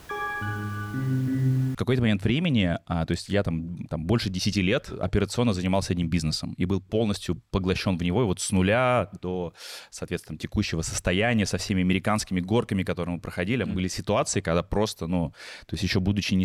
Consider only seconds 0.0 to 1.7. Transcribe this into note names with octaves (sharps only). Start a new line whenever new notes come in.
G#4 D6 G#6
G#2 F#6
C3
C3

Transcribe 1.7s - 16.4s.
в какой-то момент времени, а, то есть я там, там больше 10 лет операционно занимался одним бизнесом и был полностью поглощен в него и вот с нуля до, соответственно, текущего состояния со всеми американскими горками, которые мы проходили. Были ситуации, когда просто, ну, то есть еще будучи не